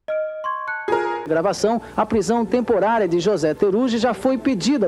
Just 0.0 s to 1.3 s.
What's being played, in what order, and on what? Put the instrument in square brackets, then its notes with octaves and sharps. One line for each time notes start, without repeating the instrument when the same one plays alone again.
[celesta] D#5 F6 D7
C6 C#6 G#6
A5 F#6 C#7
[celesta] F4 [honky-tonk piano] G#4 A#4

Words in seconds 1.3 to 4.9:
gravação, a prisão temporária de José Teruge já foi pedida